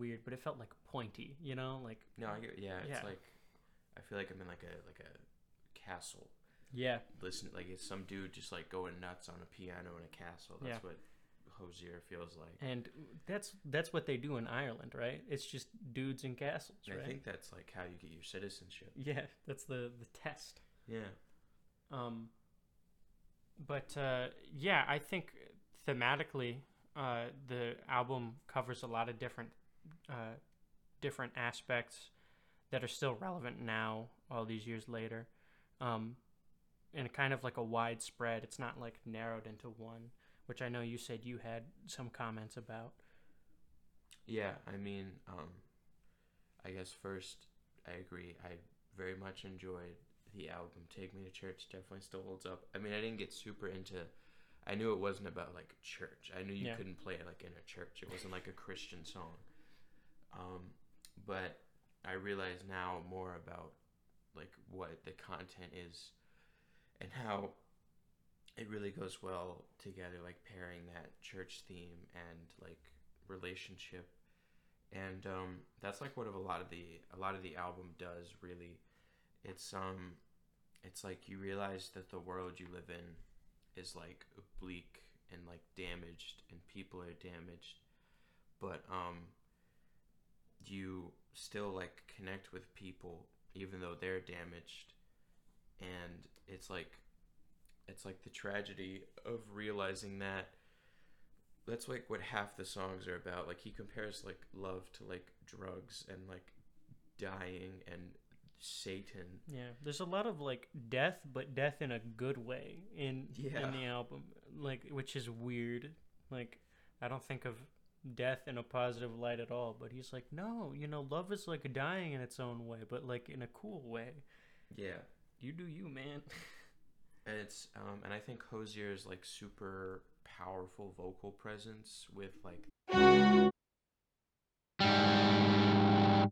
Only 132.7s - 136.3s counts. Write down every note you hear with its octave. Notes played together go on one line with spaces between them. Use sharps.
C#2 F#4
G#2 G3